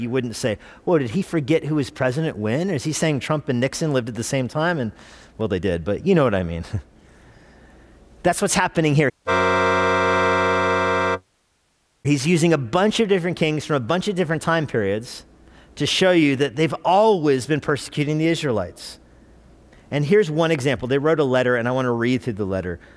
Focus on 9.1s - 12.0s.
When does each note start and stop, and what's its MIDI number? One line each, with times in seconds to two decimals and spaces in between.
9.28 11.14 42
9.28 11.14 70
9.28 11.14 72
9.28 11.14 76
9.28 11.14 86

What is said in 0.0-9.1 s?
You wouldn't say, "Whoa, did he forget who was president when?" Or is he saying Trump and Nixon lived at the same time? And well, they did, but you know what I mean. That's what's happening here.